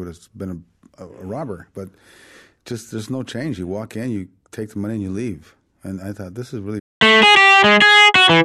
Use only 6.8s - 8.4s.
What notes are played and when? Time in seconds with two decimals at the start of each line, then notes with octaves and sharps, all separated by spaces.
7.02 A3
7.23 G#4
7.37 G4
7.64 G#3
7.82 G#4
8.15 F#4
8.29 E3